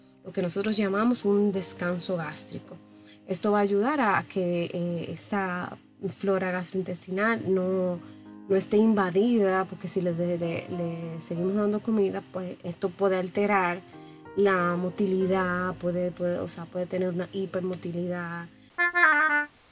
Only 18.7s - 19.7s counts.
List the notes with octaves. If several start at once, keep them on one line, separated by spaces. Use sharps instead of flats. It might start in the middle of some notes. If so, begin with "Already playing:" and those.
F4
F4
D#4
D4
D#4
D4